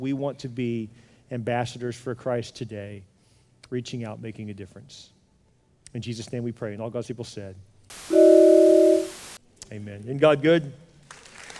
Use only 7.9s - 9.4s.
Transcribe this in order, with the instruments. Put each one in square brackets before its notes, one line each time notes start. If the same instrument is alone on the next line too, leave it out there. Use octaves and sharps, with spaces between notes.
[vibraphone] E4 F#4 D5 D#5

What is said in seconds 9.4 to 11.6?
Amen. Isn't God good?